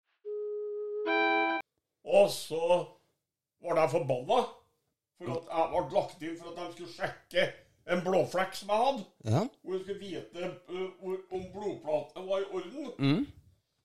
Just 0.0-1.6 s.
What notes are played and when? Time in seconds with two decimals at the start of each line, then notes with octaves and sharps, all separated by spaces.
0.25 G#4
1.06 E4 G5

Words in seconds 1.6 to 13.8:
Og så var jeg forbanna. For at jeg ble lagt inn for at de skulle sjekke en blåflekk som jeg hadde. Ja. Hvor de skulle vite uh, om blodplatene var i orden.